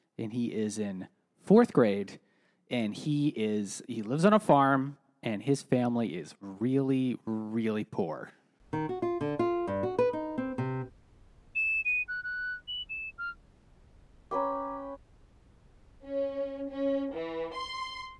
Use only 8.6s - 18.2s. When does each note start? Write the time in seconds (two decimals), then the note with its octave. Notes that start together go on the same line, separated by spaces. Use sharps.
8.73 D#3
8.89 F#4
9.02 F4
9.21 D3
9.39 F4
9.67 G2
9.83 F#4
9.99 B4
10.13 D#4
10.38 C4
10.58 C3
11.55 E7
11.85 D#7
12.08 F#6
12.24 F#6
12.68 F#7
12.90 E7
13.18 F6
14.31 C#4 B4 G5 A#5 D6
16.03 C#4
16.70 C#4
17.14 E3
17.55 C6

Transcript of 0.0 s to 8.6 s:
and he is in fourth grade, and he is he lives on a farm, and his family is really, really poor.